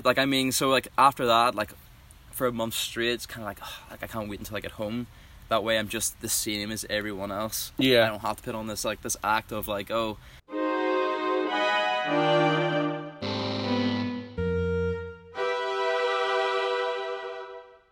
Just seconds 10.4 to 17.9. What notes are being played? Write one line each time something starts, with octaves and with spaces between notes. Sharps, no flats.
D#4 F#4 G#4 C5
D#5 F#5 G#5 B5
D#3 D4 F4 D5 G5
G#2 G3 C4 A4
B3
F2 A#4
G4 B4 E5